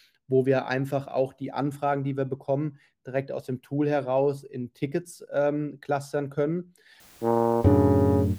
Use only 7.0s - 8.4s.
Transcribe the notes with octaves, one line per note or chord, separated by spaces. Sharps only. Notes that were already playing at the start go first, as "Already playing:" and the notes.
A#2
F#2 A2 C#3 D4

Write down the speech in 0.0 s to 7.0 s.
wo wir einfach auch die Anfragen, die wir bekommen, direkt aus dem Tool heraus in Tickets ähm, clustern können